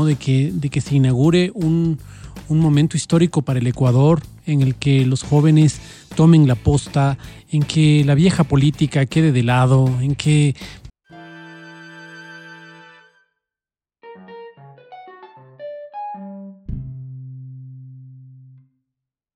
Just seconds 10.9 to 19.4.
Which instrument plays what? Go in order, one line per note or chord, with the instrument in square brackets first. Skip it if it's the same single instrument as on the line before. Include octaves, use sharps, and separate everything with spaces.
[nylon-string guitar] E3 E4 F5 [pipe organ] A4 B4 D5 [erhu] G6
[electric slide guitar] A#4
F#2
A#4
C#3
B4
F#5
F#4
A5
C3
D5
G#5
G3
[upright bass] C3 C4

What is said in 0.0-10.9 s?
De que, de que se inaugure un, un momento histórico para el Ecuador en el que los jóvenes tomen la posta, en que la vieja política quede de lado, en que,